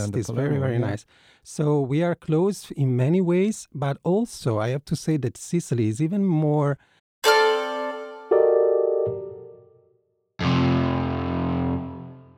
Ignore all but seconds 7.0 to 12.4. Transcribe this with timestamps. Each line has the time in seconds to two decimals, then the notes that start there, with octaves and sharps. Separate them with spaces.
7.24 C4 A4 D5 F6
8.31 F#4 G4 A4 A#4 D5 D#5
10.41 F2 C3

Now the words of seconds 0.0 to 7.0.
down to It's very very yeah. nice. So we are close in many ways, but also I have to say that Sicily is even more